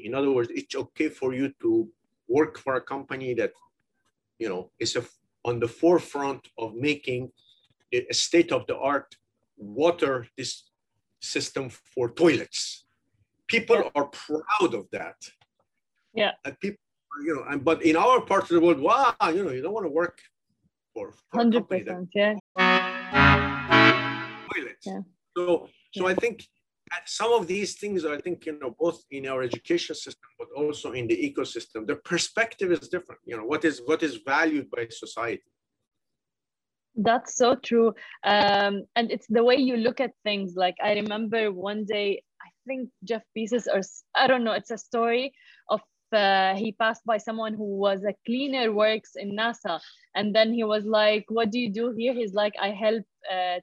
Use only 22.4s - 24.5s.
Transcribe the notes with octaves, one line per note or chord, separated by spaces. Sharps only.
F#3 B3 F#4
E2 C#3 G3 C#4
B2 A3 C#4 E4 A4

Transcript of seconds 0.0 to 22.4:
In other words, it's okay for you to work for a company that you know is a, on the forefront of making a a state-of-the-art water this system for toilets. People are proud of that. Yeah. And people, you know, and but in our parts of the world, wow, you know, you don't want to work for, hundred percent, Yeah.